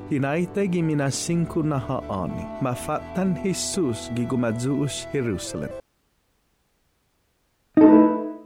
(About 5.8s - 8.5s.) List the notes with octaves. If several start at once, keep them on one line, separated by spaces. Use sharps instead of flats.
A3 D#4 E4 A4 B4